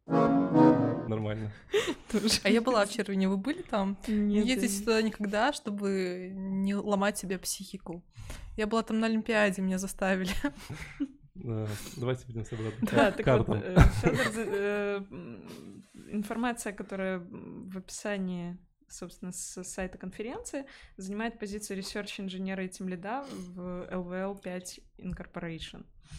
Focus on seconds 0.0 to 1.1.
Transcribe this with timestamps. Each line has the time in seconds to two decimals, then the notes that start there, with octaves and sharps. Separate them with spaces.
0.09 C#3 E3 A#3 C#4
0.31 F#2
0.52 C#3 E3 B3 D#4
0.74 A#2